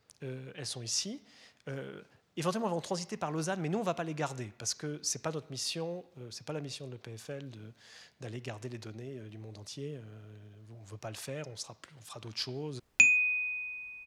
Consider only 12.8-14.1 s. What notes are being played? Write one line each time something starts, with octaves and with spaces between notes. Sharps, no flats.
D#7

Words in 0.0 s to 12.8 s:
elles sont ici éventuellement vont transiter par Lausanne, mais nous, on ne va pas les garder, parce que ce n'est pas notre mission, euh, ce n'est pas la mission de l'EPFL d'aller garder les données euh, du monde entier. Euh, on ne veut pas le faire, on, sera on fera d'autres choses.